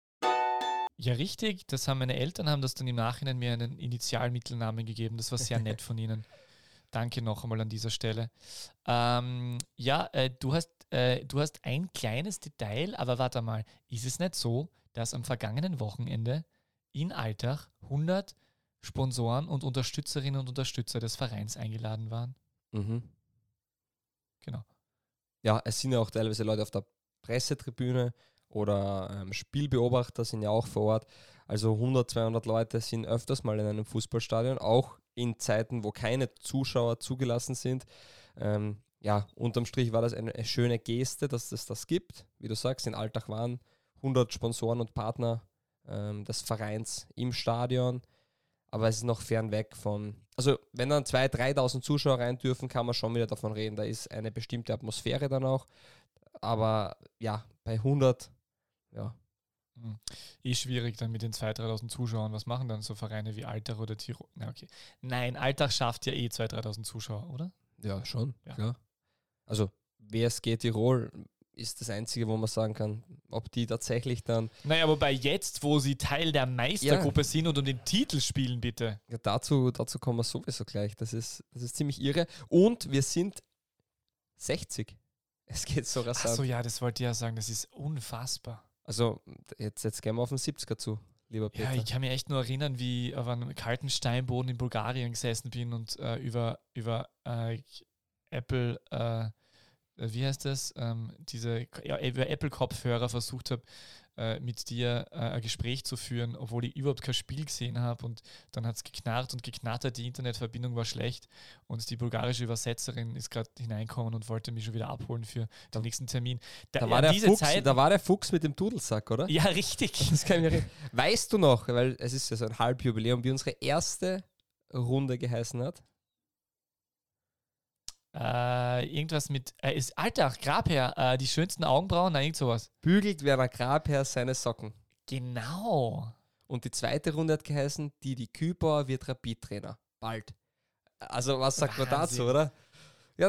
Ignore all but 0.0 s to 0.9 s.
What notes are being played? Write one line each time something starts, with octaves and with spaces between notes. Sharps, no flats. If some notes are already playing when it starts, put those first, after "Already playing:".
F#4 B4 D#5 A5
A5